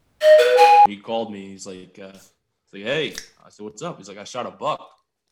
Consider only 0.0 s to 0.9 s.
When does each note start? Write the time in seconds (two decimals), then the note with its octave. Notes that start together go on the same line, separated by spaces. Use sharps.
0.22 D#5
0.38 B4
0.57 G#5